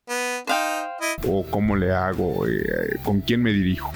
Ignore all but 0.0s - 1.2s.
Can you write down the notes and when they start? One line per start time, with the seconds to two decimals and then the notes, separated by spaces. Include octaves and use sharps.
0.09 B3
0.47 D#4 C5 F5 G5
1.01 E4 D#5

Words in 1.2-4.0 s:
¿O cómo le hago? Eh, ¿Con quién me dirijo?